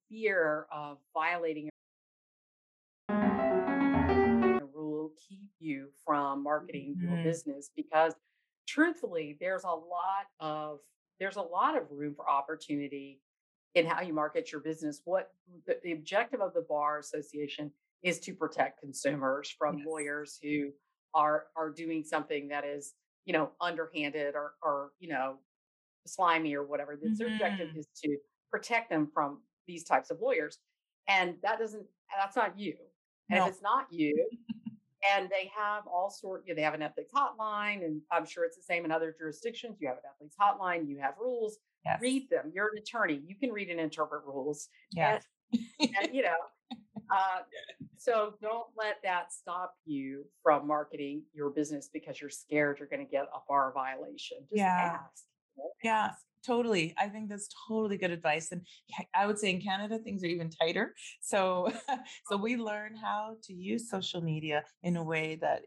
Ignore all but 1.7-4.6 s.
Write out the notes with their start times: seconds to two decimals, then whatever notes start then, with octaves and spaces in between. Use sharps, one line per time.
3.09 G#3
3.22 C2
3.39 E5
3.51 F#3
3.67 C#4
3.81 C#4
3.94 E2
4.09 G4
4.23 A#2
4.42 F#4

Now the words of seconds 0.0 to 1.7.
fear of violating